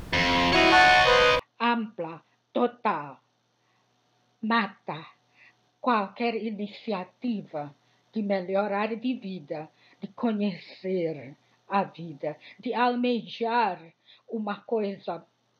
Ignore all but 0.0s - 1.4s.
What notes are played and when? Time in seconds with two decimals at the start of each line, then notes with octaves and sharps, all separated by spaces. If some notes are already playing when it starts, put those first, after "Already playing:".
0.13 F2
0.53 E4 F#4 C#5 D#5
0.72 F#5 A5 C#6
1.06 B4 C5 D#6